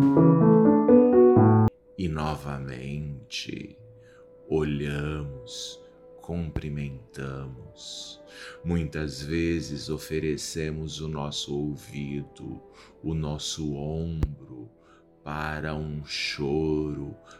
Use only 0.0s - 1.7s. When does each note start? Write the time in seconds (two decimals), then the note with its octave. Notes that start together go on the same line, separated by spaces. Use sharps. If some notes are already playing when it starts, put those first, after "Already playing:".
Already playing: C#3
0.17 E3
0.41 A3
0.65 D4
0.88 B3
1.13 F#4
1.36 A2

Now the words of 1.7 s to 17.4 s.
e novamente olhamos, cumprimentamos. Muitas vezes oferecemos o nosso ouvido, o nosso ombro para um choro,